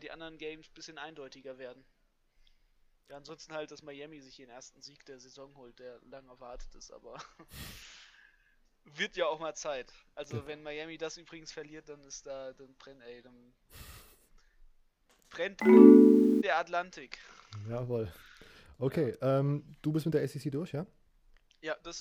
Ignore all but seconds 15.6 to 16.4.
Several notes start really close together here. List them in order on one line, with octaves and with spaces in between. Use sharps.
A3 F#4 B3 A4 D4